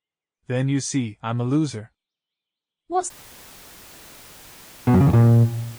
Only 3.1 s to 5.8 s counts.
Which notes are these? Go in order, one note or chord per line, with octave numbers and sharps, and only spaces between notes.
B2
F#2
C#3
E2
A#2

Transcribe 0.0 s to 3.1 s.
Then you see, I'm a loser. What's